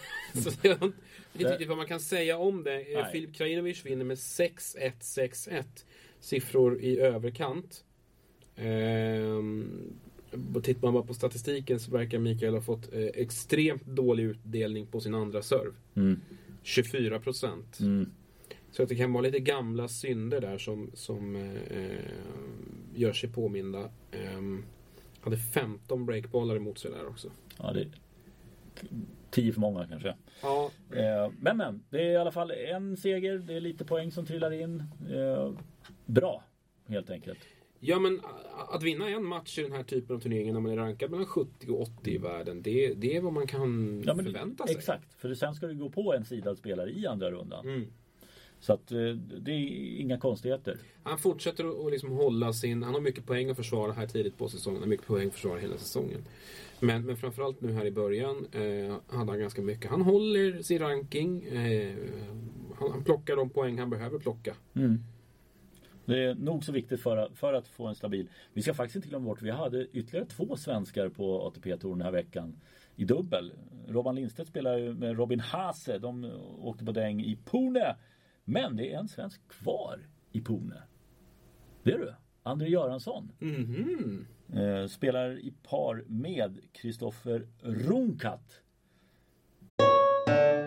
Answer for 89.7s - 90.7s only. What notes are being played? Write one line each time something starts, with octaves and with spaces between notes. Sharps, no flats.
C#5
D3